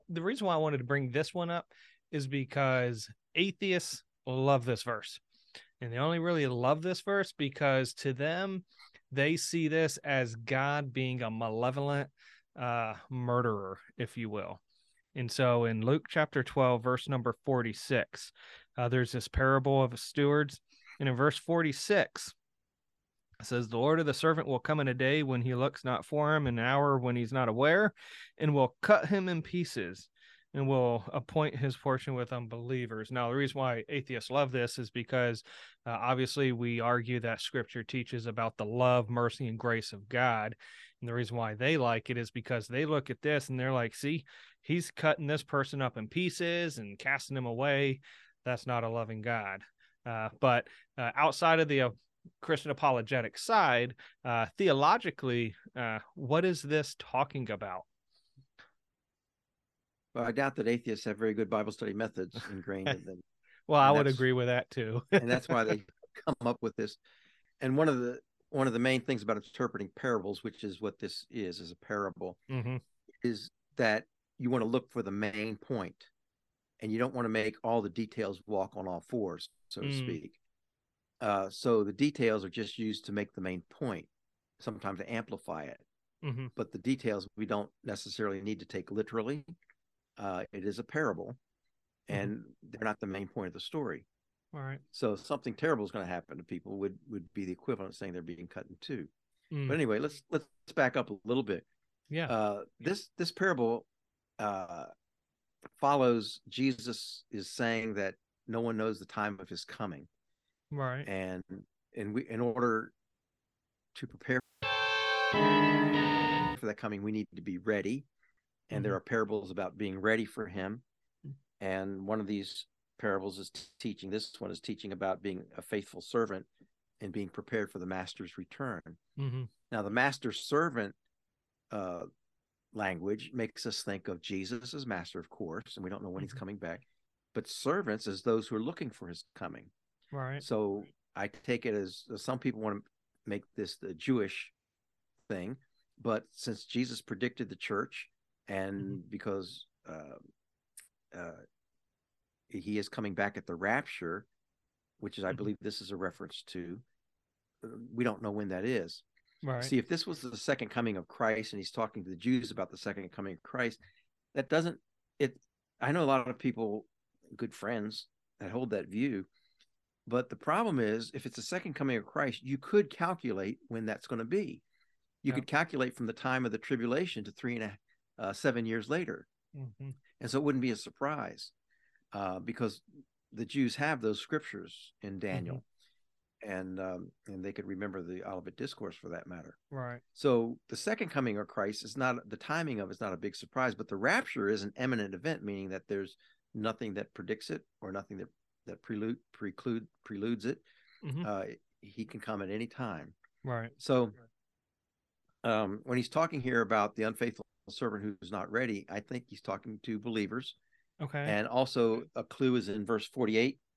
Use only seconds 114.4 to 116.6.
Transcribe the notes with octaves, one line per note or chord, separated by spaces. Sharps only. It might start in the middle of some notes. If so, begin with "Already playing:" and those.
A4 C5 C#5 G5
D3 D#3 G#3 E5 B5
B1 B3 A#4 A#5